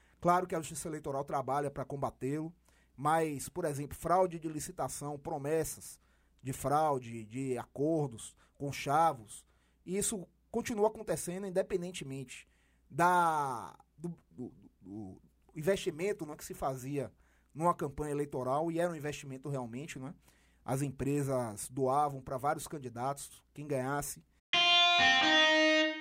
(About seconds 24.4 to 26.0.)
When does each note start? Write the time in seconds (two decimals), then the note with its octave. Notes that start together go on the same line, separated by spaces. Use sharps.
24.54 F4
25.00 C4
25.23 D#4